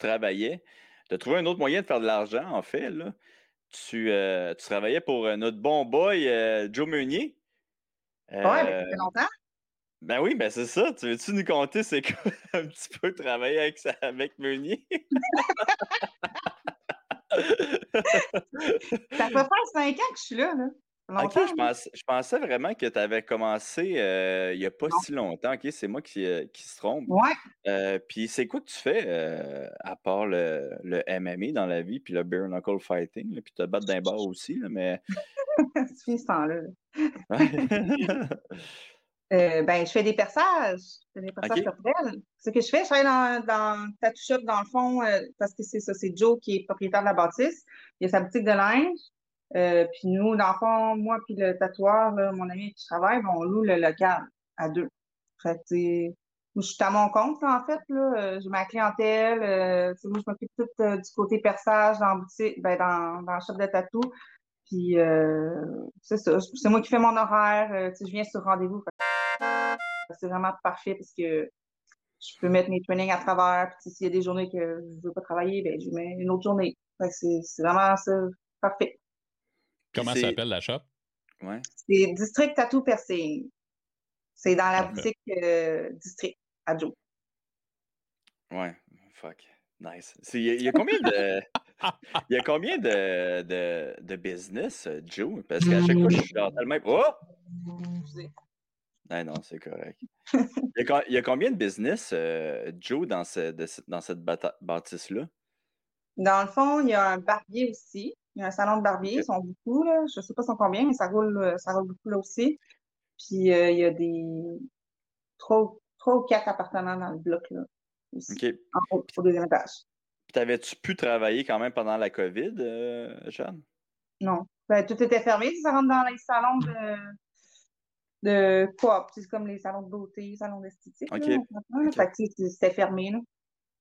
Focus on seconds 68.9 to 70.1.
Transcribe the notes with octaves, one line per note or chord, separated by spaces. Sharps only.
C5 D5 F5 A#5
A#3 C#4 C5
F5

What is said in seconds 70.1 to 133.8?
c'est vraiment parfait parce que je peux mettre mes trainings à travers. Puis s'il y a des journées que je veux pas travailler, ben je mets une autre journée. c'est vraiment ça, parfait. Comment s'appelle la shop? Ouais. C'est District Tattoo Piercing. C'est dans la boutique euh, District à Joe. Ouais, fuck. Nice. Il y, a combien de. Il y a combien de, de, de, business, Joe? Parce qu'à chaque fois, je suis genre tellement. Oh! Non, non, c'est correct. Il y, a, combien de business, euh, Joe, dans, ce, dans cette bâtisse-là? Dans le fond, il y a un barbier aussi. Il y a un salon de barbier, ils sont beaucoup, là. Je sais pas sont combien, mais ça roule, euh, ça roule beaucoup là aussi. Puis euh, il y a des trois, ou quatre appartements dans le bloc là. Aussi. En au deuxième étage. T'avais-tu pu travailler quand même pendant la COVID, euh, Jeanne? Non. Ben, tout était fermé. Ça rentre dans les salons de, de coop. C'est comme les salons de beauté, les salons d'esthétique. OK. c'était fermé. Là.